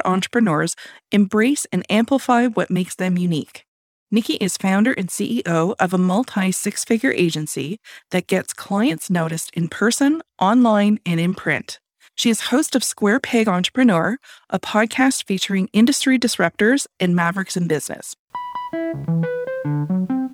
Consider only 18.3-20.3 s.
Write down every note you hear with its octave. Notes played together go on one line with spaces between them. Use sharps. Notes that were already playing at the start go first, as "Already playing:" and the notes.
B5
B5
E4
C#2
E3
B4
C5
D3
F#3
C4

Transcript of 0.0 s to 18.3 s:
entrepreneurs embrace and amplify what makes them unique. Nikki is founder and CEO of a multi six figure agency that gets clients noticed in person, online, and in print. She is host of Square Peg Entrepreneur, a podcast featuring industry disruptors and mavericks in business.